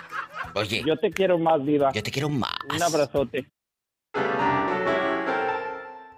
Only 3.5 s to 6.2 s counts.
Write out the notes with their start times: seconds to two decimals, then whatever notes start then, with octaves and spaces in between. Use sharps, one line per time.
4.14 C#3 G3 A3 B3 G#4 A4
4.39 C2 D4 G4 A#5
4.68 F#3 A4
4.85 F#3 G#3 C#4 E4 G4
5.27 C4 A4 A#4 G5 A5
5.48 A5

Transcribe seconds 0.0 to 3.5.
Oye. Yo te quiero más, Diva. Yo te quiero más. Un abrazote.